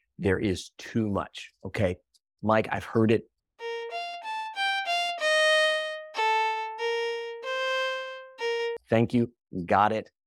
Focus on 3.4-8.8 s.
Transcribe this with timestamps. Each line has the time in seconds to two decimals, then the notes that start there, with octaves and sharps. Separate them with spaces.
3.60 A#4
3.91 F5
4.24 A5
4.55 G5
4.87 F5
5.20 D#5
6.15 A4
6.79 A#4
7.44 C5
8.39 A#4